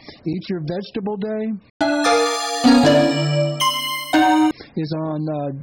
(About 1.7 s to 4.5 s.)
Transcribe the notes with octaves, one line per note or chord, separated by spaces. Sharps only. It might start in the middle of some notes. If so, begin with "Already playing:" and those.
D4 E5 G#5
A#4 F5 G#5 D6 D#6 A6
B3 C#4 G#5 A#5 G#6
D3 E4 D5
C6 C7 F#7 G7
D#4 D5 F#5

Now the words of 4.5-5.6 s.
is on uh,